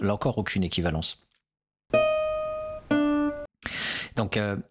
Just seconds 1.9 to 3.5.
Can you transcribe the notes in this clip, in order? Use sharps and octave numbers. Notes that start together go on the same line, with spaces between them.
D#5
D4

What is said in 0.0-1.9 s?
Là encore, aucune équivalence.